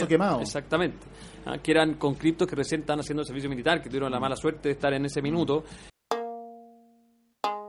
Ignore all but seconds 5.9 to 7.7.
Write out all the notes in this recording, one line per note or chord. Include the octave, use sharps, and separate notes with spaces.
A#3
G#3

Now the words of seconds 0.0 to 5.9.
caso quemado. Exactamente. Ah, que eran conscriptos que recién están haciendo servicio militar, que tuvieron la mala suerte de estar en ese minuto